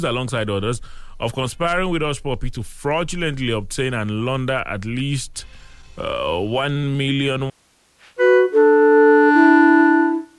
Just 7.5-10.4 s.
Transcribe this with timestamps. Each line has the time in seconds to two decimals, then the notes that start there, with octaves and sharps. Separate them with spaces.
8.19 F#4 B4
8.52 D4 A4
9.34 E4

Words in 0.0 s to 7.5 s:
alongside others of conspiring with Osh Poppy to fraudulently obtain and launder at least uh, one million